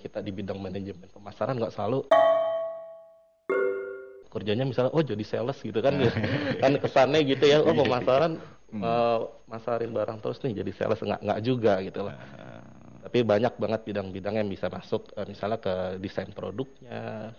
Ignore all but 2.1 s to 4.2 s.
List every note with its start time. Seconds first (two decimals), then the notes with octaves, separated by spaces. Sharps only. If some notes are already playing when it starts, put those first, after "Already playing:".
2.11 E5 F5 G#5 C#6
3.50 G4 B4 C5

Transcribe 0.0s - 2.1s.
kita di bidang manajemen pemasaran nggak selalu